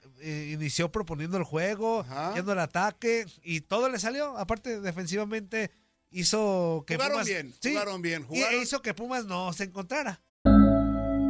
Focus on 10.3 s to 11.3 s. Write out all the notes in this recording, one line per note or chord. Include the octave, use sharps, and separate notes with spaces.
A1 G#2 C#4 E5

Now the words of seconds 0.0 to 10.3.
eh, inició proponiendo el juego, Ajá. yendo al ataque y todo le salió. Aparte, defensivamente hizo que Jugaron Pumas... bien, Sí, jugaron bien, y- jugaron- E hizo que Pumas no se encontrara.